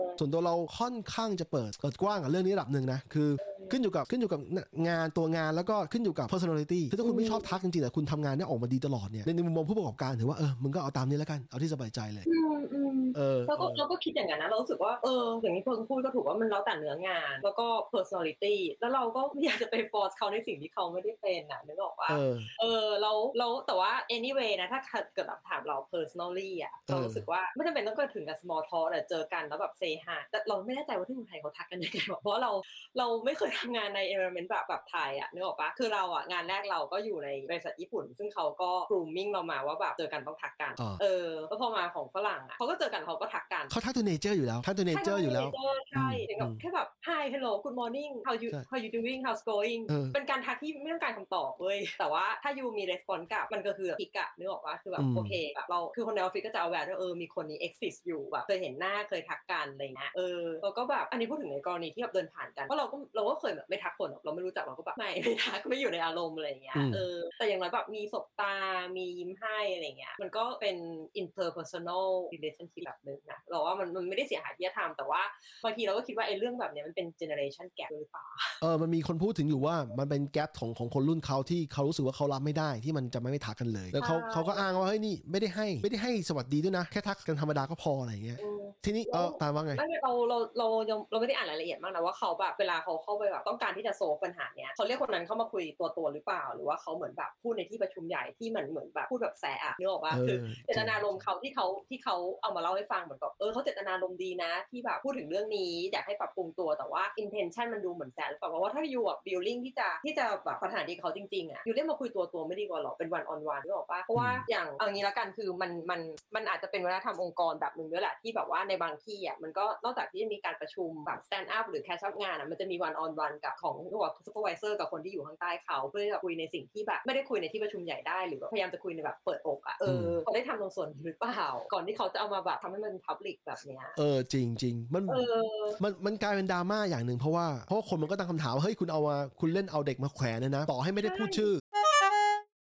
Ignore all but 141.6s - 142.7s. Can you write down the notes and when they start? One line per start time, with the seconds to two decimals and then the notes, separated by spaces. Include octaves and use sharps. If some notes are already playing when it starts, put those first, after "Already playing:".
141.74 G#4
141.83 D#5
141.92 D5
142.01 G4
142.10 G#4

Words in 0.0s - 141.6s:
ส่วนส่วนตัวเราค่อนข้างจะเปิดเปิดกว้างกับเรื่องนี้ระดับหนึ่งนะคือขึ้นอยู่กับขึ้นอยู่กับ งานตัวงานแล้วก็ขึ้นอยู่กับ personality คือถ้าคุณไม่ชอบทักจริงๆแต่คุณทำงานเนี่ยออกมาดีตลอดเนี่ยในในมุมมองผู้ประกอบการถือว่าเออมึงก็เอาตามนี้แล้วกันเอาที่สบายใจเลยอืมอืมเออเราก็เออเราก็คิดอย่างนั้นนะเรารู้สึกว่าเอออย่างที่เพิ่งพูดก็ถูกว่ามันแล้วแต่เนื้องาน แล้วก็ personality แล้วเราก็ไม่อยากจะไป force เขาในสิ่งที่เขาไม่ได้เป็นน่ะนึกออกว่าเออเออเราเราแต่ว่า anyway นะถ้า เกิดแบบถามเรา personally อะเออเรารู้สึกว่าไม่จำเป็นต้องเกิดถึงกับ small talk แต่เจอกันแล้วแบบ say หาแต่เราไม่แน่ใจว่าที่เมืองไทยเขาทักกันยังไงเพราะว่าเรา เราไม่เคยทำงานใน environment แบบแบบไทยอะนึกออกปะคือเราอะงานแรกเราก็อยู่ในบริษัทญี่ปุ่น ซึ่งเขาก็ grooming เรามาว่าแบบเจอกันต้องทักกันอ่าเออแล้วพอมาของฝรั่งอะเขาก็เจอกันเขาก็ทักกันเขาทักตัว nature อยู่แล้วทักตัว nature อ you่แล้ว ใช่ถึงกับอืมแค่แบบ hi hello good morning how you ใช่ how you doing how's going เออเป็นการทักที่ไม่ต้องการคำตอบเว้ยแต่ว่าถ้ายูมี response กลับมันก็คือพิกอะนึกออกว่าคือแบบอืมโอเคแบบเราคือคนในออฟฟิศก็จะ aware ว่าเออมีคนนี้ exist อยู่แบบเคยเห็นหน้าเคยทักกันอะไรเงี้ยเออเราก็แบบอันนี้พูดถึงในกรณีที่แบบเดินผ่านกันเพราะเราก็เราก็เคยแบบไม่ทักคนหรอกเราไม่รู้จักเราก็แบบไม่ไม่ทักไม่อยู่ในอารมณ์อะไรเงี้ยอืมเออแต่อย่างน้อยแบบมีสบตา มียิ้มให้อะไรเงี้ยมันก็เป็น interpersonal relationship แบบนึงนะเราว่ามันมันไม่ได้เสียหายที่จะทำแต่ว่า บางทีเราก็คิดว่าไอ้เรื่องแบบเนี้ยมันเป็น generation gap หรือเปล่า เออมันมีคนพูดถึงอยู่ว่ามันเป็นแกลบของของคนรุ่นเขาที่เขารู้สึกว่าเขารับไม่ได้ที่มันจะไม่ไม่ทักกันเลย แล้วเขาใช่เขาก็อ้างว่าเฮ้ยนี่ไม่ได้ให้ไม่ได้ให้สวัสดีด้วยนะ แค่ทักกันธรรมดาก็พออะไรอย่างเงี้ยอืมทีนี้เออตามว่าไงไม่เราเราเรายังเราไม่ได้อ่านรายละเอียดมากนะว่าเขาแบบเวลาเขาเข้าไปแบบต้องการที่จะโซฟปัญหาเนี้ยเขาเรียกคนนั้นเข้ามาคุยตัวตัวๆหรือเปล่า หรือว่าเขาเหมือนแบบพูดในที่ประชุมใหญ่ที่เหมือนเหมือนแบบพูดแบบแสะอะนึกออกปะเออคือเจตนารมณ์เขาที่เขาที่เขาเอามาเล่าให้ฟังเหมือนกับเออเขาเจตนารมณ์ดีนะ ที่แบบพูดถึงเรื่องนี้อยากให้ปรับปรุงตัวแต่ว่า intention มันดูเหมือนแสะหรือเปล่าเพราะว่าถ้าอยู่แบบ building ที่จะที่จะแบบปัญหาดีกับเขาจริงๆอะอยู่เรียกมาคุยตัวตัวๆไม่ดีกว่าหรอเป็น one on one นึกออกปะเพราะว่าอย่างเอางี้ละกันคือมันมัน มันอาจจะเป็นวัฒนธรรมองค์กรแบบหนึ่งด้วยแหละที่แบบว่าในบางที่อะมันก็นอกจากที่จะมีการประชุมแบบ stand up หรือ catch up งานอะมันจะมี one on one กับของตัว supervisor กับคนที่อยู่ข้างใต้เขาเพื่อที่จะคุยในสิ่งที่แบบไม่ได้คุยในที่ประชุมใหญ่ได้หรือว่าพยายามจะคุยในแบบเปิดอกอะเออเขาได้ทำตรงส่วนนี้หรือเปล่า ก่อนที่เขาจะเอามาแบบทำให้มัน public แบบเนี้ยเออจริงจริงมันเออมันมันกลายเป็นดราม่าอย่างหนึ่งเพราะว่าเพราะว่าคนมันก็ตั้งคำถามว่าเฮ้ยคุณเอามาคุณเล่นเอาเด็กมาแขวนเนี่ยนะต่อให้ไม่ได้พูดชื่อ